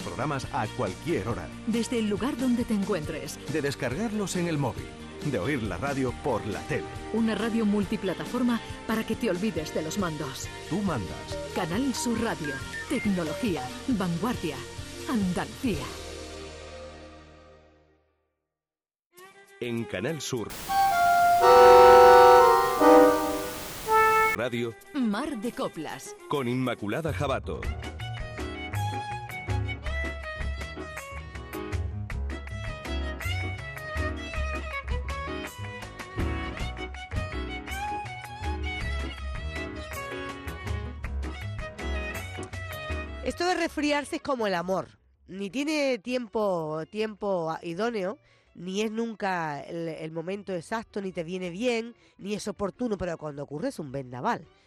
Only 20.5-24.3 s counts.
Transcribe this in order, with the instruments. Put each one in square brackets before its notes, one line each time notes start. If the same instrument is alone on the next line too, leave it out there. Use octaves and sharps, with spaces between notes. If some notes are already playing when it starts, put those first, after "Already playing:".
[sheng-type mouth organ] G5 C#6
F5
F#4 G4 B4 A#5 E6 F#6
G4 A#4 C6
D4 D#4 G4 B4 D#5
[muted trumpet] A4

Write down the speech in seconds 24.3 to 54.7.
Radio. Mar de Coplas. Con Inmaculada Jabato. Esto de resfriarse es como el amor. Ni tiene tiempo, tiempo idóneo, ni es nunca el, momento exacto, ni te viene bien, ni es oportuno, pero cuando ocurre es un vendaval.